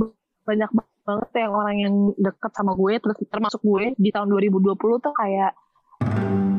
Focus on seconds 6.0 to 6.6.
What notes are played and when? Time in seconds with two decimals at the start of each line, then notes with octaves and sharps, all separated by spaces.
6.01 A#2
6.06 G#2
6.11 A2
6.16 G3
6.21 G2